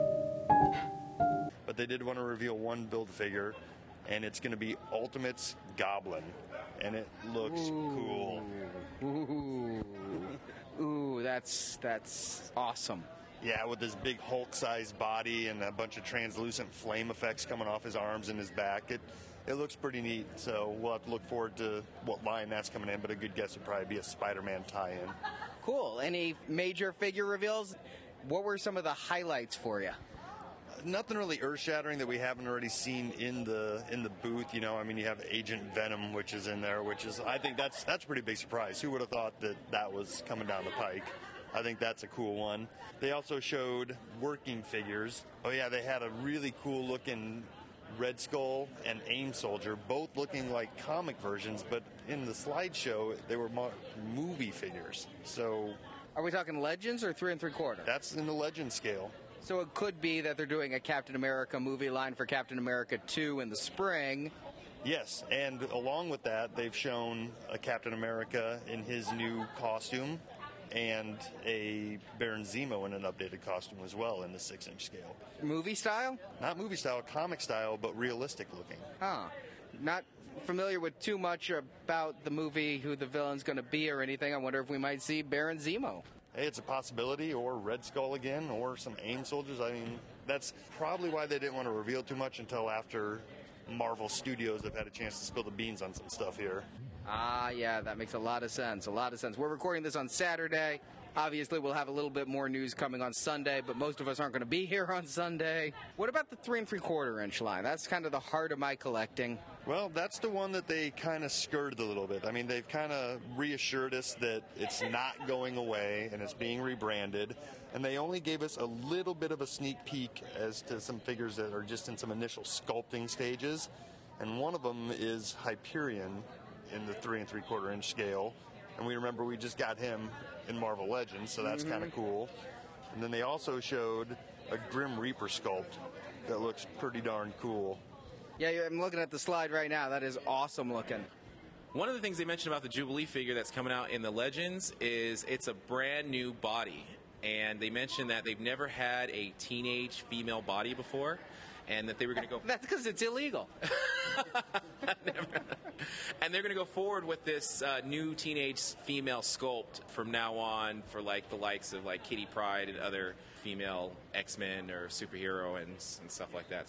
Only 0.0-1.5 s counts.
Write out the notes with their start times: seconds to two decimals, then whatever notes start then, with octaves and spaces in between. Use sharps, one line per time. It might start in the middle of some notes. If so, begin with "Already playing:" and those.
Already playing: D5 D#5
0.50 G#5
0.61 G5
1.20 F5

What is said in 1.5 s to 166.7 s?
but they did want to reveal one build a figure, and it's going to be Ultimates Goblin, and it looks cool. ooh, ooh, that's that's awesome. Yeah, with his big Hulk-sized body and a bunch of translucent flame effects coming off his arms and his back, it it looks pretty neat. So we'll have to look forward to what line that's coming in. But a good guess would probably be a Spider-Man tie-in. Cool. Any major figure reveals? What were some of the highlights for you? Nothing really earth-shattering that we haven't already seen in the in the booth. You know, I mean, you have Agent Venom, which is in there, which is I think that's that's a pretty big surprise. Who would have thought that that was coming down the pike? I think that's a cool one. They also showed working figures. Oh yeah, they had a really cool looking Red Skull and AIM Soldier, both looking like comic versions, but in the slideshow they were movie figures. So Are we talking legends or three and three quarter? that's in the legend scale. So it could be that they're doing a Captain America movie line for Captain America 2 in the spring. Yes, and along with that, they've shown a Captain America in his new costume and a Baron Zemo in an updated costume as well in the six inch scale. Movie style? Not movie style, comic style, but realistic looking. Huh. Not familiar with too much about the movie, who the villain's going to be or anything. I wonder if we might see Baron Zemo. Hey, it's a possibility, or Red Skull again, or some AIM soldiers. I mean, that's probably why they didn't want to reveal too much until after Marvel Studios have had a chance to spill the beans on some stuff here. Ah, yeah, that makes a lot of sense. A lot of sense. We're recording this on Saturday. Obviously, we'll have a little bit more news coming on Sunday, but most of us aren't going to be here on Sunday. What about the three and three quarter inch line? That's kind of the heart of my collecting. Well, that's the one that they kind of skirted a little bit. I mean, they've kind of reassured us that it's not going away and it's being rebranded. And they only gave us a little bit of a sneak peek as to some figures that are just in some initial sculpting stages. And one of them is Hyperion in the three and three quarter inch scale. And we remember we just got him in Marvel Legends, so that's kind of mm-hmm. cool. And then they also showed a Grim Reaper sculpt that looks pretty darn cool. Yeah, yeah, I'm looking at the slide right now. That is awesome looking. One of the things they mentioned about the Jubilee figure that's coming out in the Legends is it's a brand new body. And they mentioned that they've never had a teenage female body before, and that they were going to go. That's because it's illegal. and they're going to go forward with this uh, new teenage female sculpt from now on for like the likes of like Kitty Pryde and other female X-Men or superheroines and stuff like that.